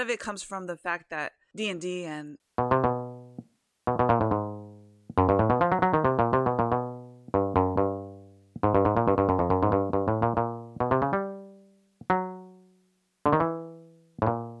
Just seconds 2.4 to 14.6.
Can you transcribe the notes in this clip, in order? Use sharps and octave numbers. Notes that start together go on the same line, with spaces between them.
B2
C3
B2
B2
B2
A#2
A2
G#2
F#2
G2
A2
B2
F3
F#3
F#3
D#3
C3
A#2
C3
B2
A#2
B2
G2
F#2
G2
G#2
G2
G#2
A#2
G2
G2
F#2
F2
F#2
G#2
G2
G2
A2
A#2
A#2
B2
C3
C#3
G3
F#3
D3
D#3
E3
A2
A#2